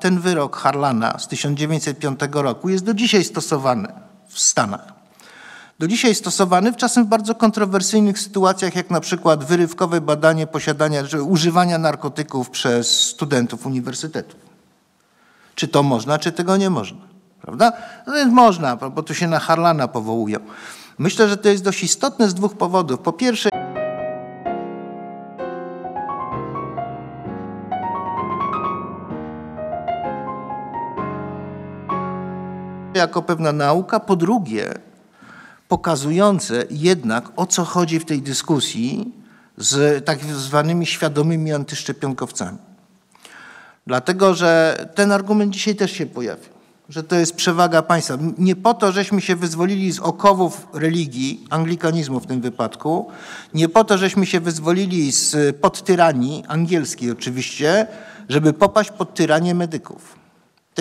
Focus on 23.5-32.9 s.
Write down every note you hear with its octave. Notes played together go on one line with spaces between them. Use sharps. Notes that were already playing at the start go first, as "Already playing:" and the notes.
C#3 F#3 C4 F#4 F#5
D#5
D#5
F3 G#3 C#4 F4 A#4 F5
F3 C4 F#4 C5
F#5
G#5
C#6
C6
C#2 C3 D#3 C6
C#6
F5
G#2 F#3 A#3 C#4
F#5
A#5
C#6
A#5
F#2 C#3 F3 G#3 C6
C6
C#6
D#6
C#6
D#2 D#3 A#3 D#4
D#5
F5
F5
C#3 G#3 C4 F4 C5 G#5
C6
G#5
A#5
F#2 C#3 G#3 D#4 F#4 C6
F#2 C#3 F#3 C#4 C#6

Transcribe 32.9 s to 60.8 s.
jako pewna nauka, po drugie, pokazujące jednak o co chodzi w tej dyskusji z tak zwanymi świadomymi antyszczepionkowcami. Dlatego, że ten argument dzisiaj też się pojawił, że to jest przewaga państwa. Nie po to, żeśmy się wyzwolili z okowów religii, anglikanizmu w tym wypadku, nie po to, żeśmy się wyzwolili z pod tyranii, angielskiej oczywiście, żeby popaść pod tyranię medyków. To